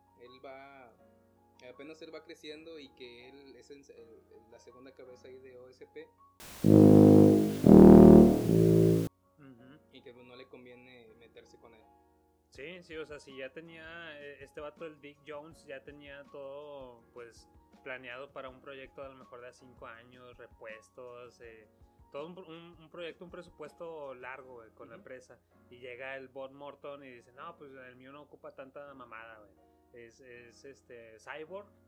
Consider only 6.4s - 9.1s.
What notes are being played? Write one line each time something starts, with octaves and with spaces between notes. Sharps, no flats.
G#1
D#1
A1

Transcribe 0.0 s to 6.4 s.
él va, apenas él va creciendo y que él es el- el- la segunda cabeza ahí de OSP